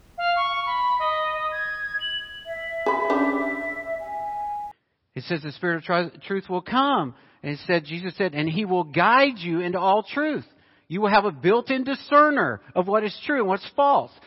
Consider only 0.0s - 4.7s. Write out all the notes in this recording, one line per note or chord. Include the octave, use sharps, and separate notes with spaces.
F5
C#6
B5
D#5
D#6
G#6
F#7
E5
G#4 B5
C#4 D4 G4
G#5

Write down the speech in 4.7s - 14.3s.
it says the Spirit of truth will come. And said, Jesus said, and he will guide you into all truth. You will have a built-in discerner of what is true and what's false.